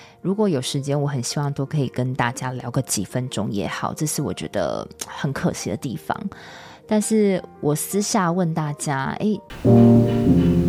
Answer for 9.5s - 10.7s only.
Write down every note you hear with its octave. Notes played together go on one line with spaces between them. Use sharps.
A#2 G3 A#3
D3 G3 A#3
E2 C3 F3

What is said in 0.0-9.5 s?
如果有时间，我很希望都可以跟大家聊个几分钟也好，这是我觉得很可惜的地方。但是我私下问大家，诶。